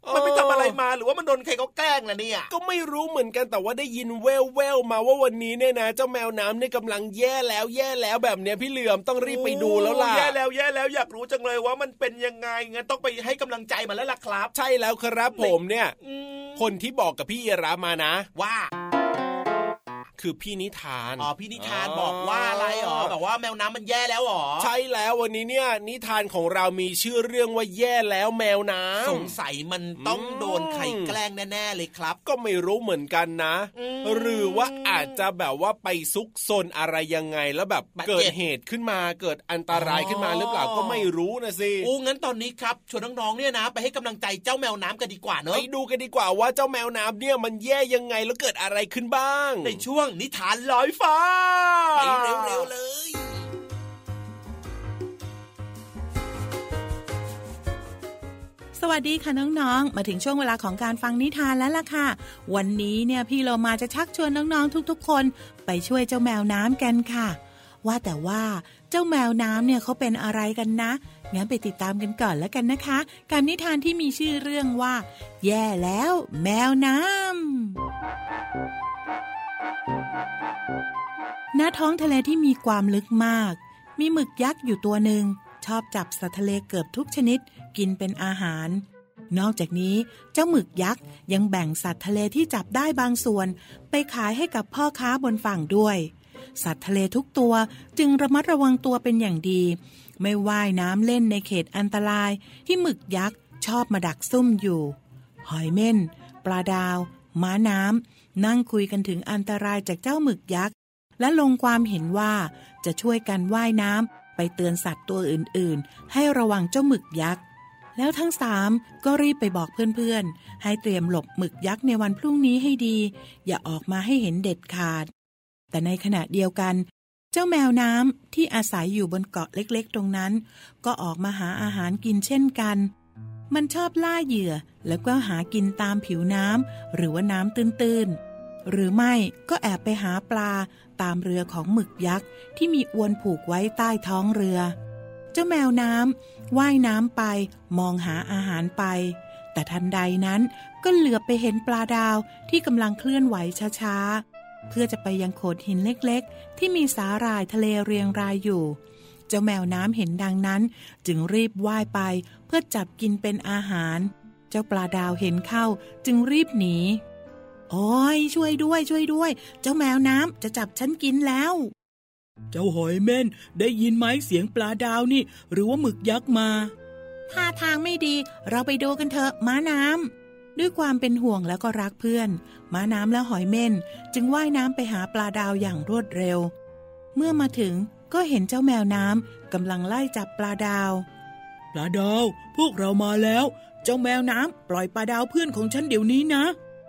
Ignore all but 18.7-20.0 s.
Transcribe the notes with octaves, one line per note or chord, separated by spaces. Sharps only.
F3
B3 C#4 E4 F4 A#4
F#3 C4
F3 G#3 A3 F4
B2